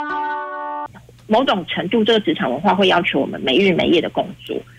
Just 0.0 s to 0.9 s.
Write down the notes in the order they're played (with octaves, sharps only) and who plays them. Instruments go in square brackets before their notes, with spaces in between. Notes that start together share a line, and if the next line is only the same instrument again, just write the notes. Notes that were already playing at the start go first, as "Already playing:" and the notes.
Already playing: [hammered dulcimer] D4
F#4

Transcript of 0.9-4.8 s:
某种程度这个职场文化会要求我们没日没夜的工作，